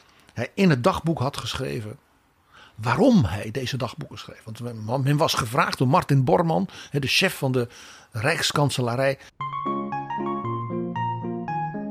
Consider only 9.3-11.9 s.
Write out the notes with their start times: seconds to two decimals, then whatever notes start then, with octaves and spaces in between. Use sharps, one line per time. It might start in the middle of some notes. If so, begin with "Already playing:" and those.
9.40 C#3 C6
9.53 C#6
9.66 G#3 C#4 F4 C#6
9.92 C#3 G#5
10.10 A#5
10.18 G#3 C#4 F4
10.26 C#6
10.44 A#2 C6
10.70 F3 A#3 F4
10.96 A#2 A#5
11.22 F3 A#3 F4
11.48 D#3 G#5
11.74 G#3 C#4